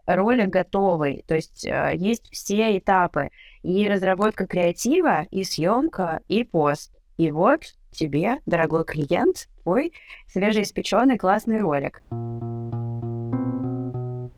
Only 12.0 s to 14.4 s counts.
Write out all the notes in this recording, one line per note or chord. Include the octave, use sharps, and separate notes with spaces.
A#2
A#2
A#2
A#2
B2 C4
B2
B2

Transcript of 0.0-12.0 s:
ролик готовый. То есть э, есть все этапы. И разработка креатива, и съемка, и пост. И вот тебе, дорогой клиент, твой свежеиспеченный классный ролик.